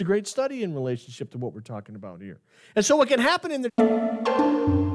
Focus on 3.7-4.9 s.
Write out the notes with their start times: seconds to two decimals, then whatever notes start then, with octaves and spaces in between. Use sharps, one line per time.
3.78 A3 A#3 A4 D5 E5
4.25 A#4 C5 C#5 G5 A5 C6
4.39 D4
4.67 F#2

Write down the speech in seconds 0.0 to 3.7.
a great study in relationship to what we're talking about here. And so it can happen in the